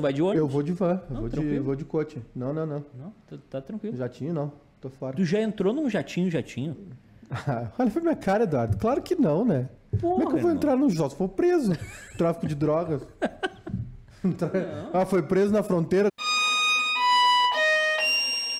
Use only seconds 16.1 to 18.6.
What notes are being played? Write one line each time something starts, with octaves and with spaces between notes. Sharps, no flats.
D#6
B5
D#5
F7